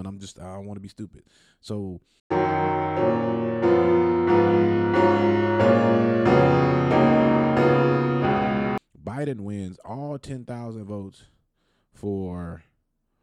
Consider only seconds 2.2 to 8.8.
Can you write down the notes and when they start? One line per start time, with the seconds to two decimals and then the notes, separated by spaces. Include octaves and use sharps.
2.30 F#2 D#3 F#3
2.96 A#2 F#3 C#4
3.62 F#2 F3 B3 F4
4.27 G#2 F3 B3 F4
4.94 G#2 F#3 C#4 F4
5.59 A#2 G#3 C#4 F4
6.25 F2 C#3 F#3 B3
6.91 C#2 C#3 F#3 A#3 D#4
7.56 C#3 F#3 B3 F4
8.22 C#2 B2 G#3